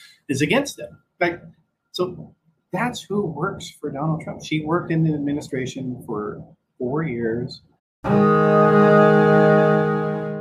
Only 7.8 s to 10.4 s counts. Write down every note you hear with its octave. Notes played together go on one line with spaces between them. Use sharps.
D#3 G#3